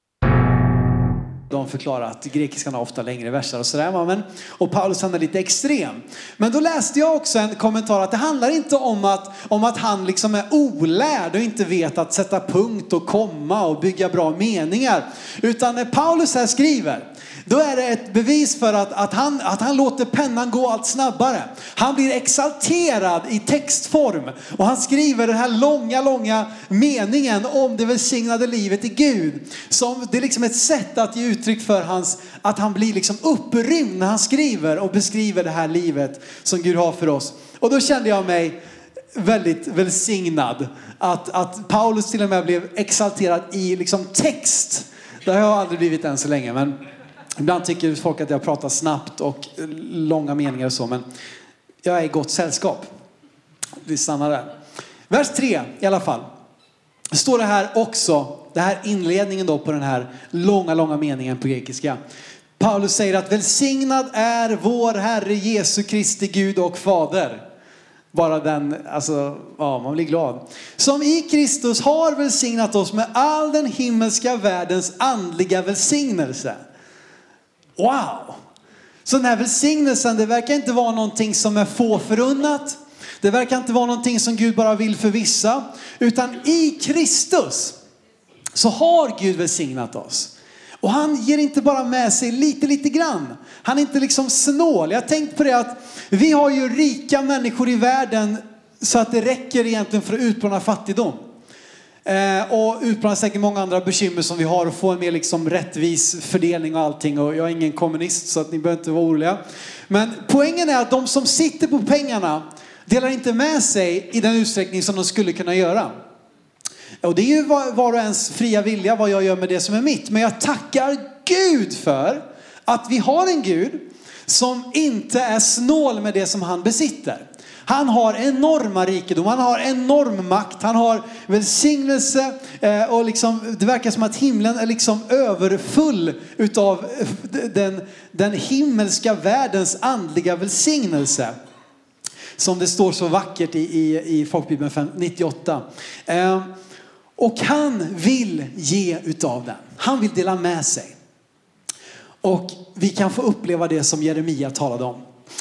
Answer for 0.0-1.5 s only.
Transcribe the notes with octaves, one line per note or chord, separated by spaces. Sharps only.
F1 G#2 B2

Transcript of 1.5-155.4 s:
de förklarar att grekiskan har ofta längre verser och sådär. Men, och Paulus han är lite extrem. Men då läste jag också en kommentar att det handlar inte om att, om att han liksom är olärd och inte vet att sätta punkt och komma och bygga bra meningar. Utan när Paulus här skriver då är det ett bevis för att, att, han, att han låter pennan gå allt snabbare. Han blir exalterad i textform och han skriver den här långa, långa meningen om det välsignade livet i Gud. Som, det är liksom ett sätt att ge uttryck för hans, att han blir liksom upprymd när han skriver och beskriver det här livet som Gud har för oss. Och då kände jag mig väldigt välsignad. Att, att Paulus till och med blev exalterad i liksom text. Det har jag aldrig blivit än så länge. Men Ibland tycker folk att jag pratar snabbt och långa meningar och så, men jag är i gott sällskap. Vi stannar där. Vers 3 i alla fall. Står det här också, det här inledningen då på den här långa, långa meningen på grekiska. Paulus säger att välsignad är vår Herre Jesu Kristi Gud och Fader. Bara den, alltså, ja, man blir glad. Som i Kristus har välsignat oss med all den himmelska världens andliga välsignelse. Wow! Så den här välsignelsen, det verkar inte vara någonting som är få förunnat. Det verkar inte vara någonting som Gud bara vill för vissa. Utan i Kristus så har Gud välsignat oss. Och han ger inte bara med sig lite, lite grann. Han är inte liksom snål. Jag har tänkt på det att vi har ju rika människor i världen så att det räcker egentligen för att utplåna fattigdom. Eh, och utplåna säkert många andra bekymmer som vi har och få en mer liksom rättvis fördelning och allting. Och jag är ingen kommunist så att ni behöver inte vara oroliga. Men poängen är att de som sitter på pengarna delar inte med sig i den utsträckning som de skulle kunna göra. Och det är ju var och ens fria vilja vad jag gör med det som är mitt. Men jag tackar Gud för att vi har en Gud som inte är snål med det som han besitter. Han har enorma rikedom, han har enorm makt, han har välsignelse eh, och liksom, det verkar som att himlen är liksom överfull utav eh, den, den himmelska världens andliga välsignelse. Som det står så vackert i, i, i Folkbibeln 98. Eh, och han vill ge utav den. Han vill dela med sig. Och vi kan få uppleva det som Jeremia talade om.